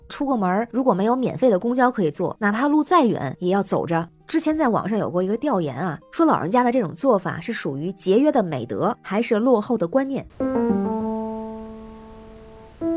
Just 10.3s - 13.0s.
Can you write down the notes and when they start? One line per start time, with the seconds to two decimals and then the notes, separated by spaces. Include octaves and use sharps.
10.40 C4
10.55 A#3
10.69 G3
10.85 A3
11.00 A3
12.81 E4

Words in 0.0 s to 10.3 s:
出个门如果没有免费的公交可以坐，哪怕路再远也要走着。之前在网上有过一个调研啊，说老人家的这种做法是属于节约的美德，还是落后的观念？